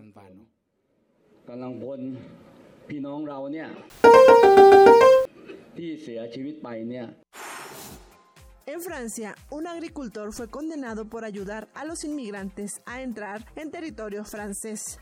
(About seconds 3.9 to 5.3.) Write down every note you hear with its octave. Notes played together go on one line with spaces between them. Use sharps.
A#4
C5
A#4
G4
G4
G4
A#4
C5